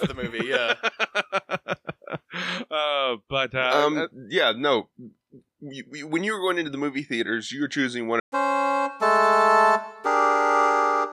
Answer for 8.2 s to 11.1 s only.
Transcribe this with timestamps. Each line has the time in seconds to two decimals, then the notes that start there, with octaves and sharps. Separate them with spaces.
8.33 C#4 C5
9.01 G#3 A3 A4 A5
10.05 D4 G4 G#4 A#4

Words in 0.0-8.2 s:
of the movie. Yeah. uh, but uh, Um, yeah, no. You, you- when you were going into the movie theaters, you were choosing one